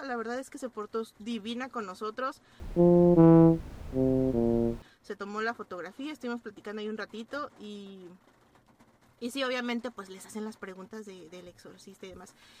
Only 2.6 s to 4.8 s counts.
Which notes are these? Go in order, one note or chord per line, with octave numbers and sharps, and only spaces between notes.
F3
E3
C3
A#2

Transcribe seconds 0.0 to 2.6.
La verdad es que se portó divina con nosotros.